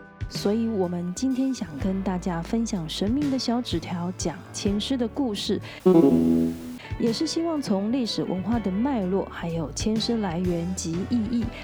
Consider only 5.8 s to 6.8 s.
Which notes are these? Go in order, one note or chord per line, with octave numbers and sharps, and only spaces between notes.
F#3
E3
C#3
E2